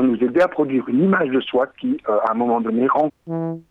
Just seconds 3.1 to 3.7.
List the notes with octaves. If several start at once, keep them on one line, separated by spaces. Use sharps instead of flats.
E3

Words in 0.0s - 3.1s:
nous aider à produire une image de soi qui, euh, à un moment donné, rend